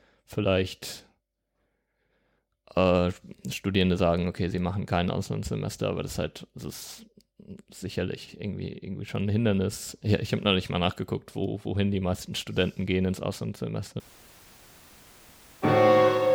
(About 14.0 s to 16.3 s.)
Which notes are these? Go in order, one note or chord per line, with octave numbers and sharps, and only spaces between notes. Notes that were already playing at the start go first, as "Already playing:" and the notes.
A2 D#3 A3 F#4 C5 C#5